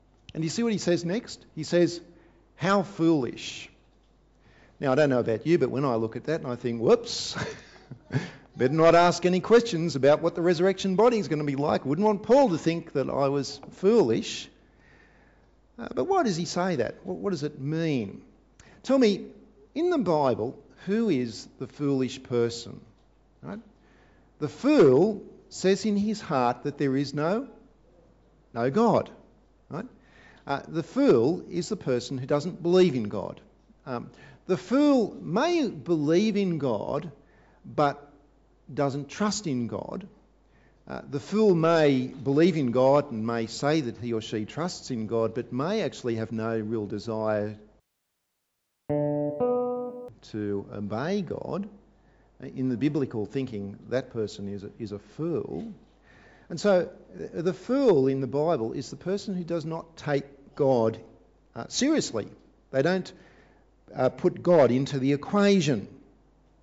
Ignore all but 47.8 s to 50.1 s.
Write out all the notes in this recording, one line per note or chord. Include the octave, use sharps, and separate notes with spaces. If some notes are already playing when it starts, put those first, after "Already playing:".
D3
B3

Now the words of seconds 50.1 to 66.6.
to obey God. Uh, in the biblical thinking, that person is a, is a fool. And so the fool in the Bible is the person who does not take God uh, seriously. They don't uh, put God into the equation.